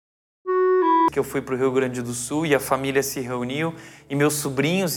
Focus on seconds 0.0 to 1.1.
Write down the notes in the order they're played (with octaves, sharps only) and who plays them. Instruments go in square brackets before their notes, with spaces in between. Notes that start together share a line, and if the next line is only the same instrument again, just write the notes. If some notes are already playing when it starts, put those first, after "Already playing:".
[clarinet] F#4
E4